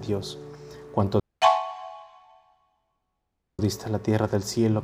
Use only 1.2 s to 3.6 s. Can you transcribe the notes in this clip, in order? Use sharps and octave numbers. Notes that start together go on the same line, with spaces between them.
E5 F#5 G#5 A5 C6 C#6